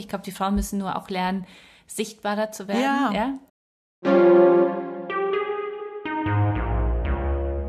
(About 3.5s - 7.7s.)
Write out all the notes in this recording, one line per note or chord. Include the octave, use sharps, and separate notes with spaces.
F3 G3 C#4 F4 C#5
G4
G#4
D#4
G#2
A#1
C#2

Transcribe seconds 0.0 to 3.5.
Ich glaube, die Frauen müssen nur auch lernen, sichtbarer zu werden. Ja, ja?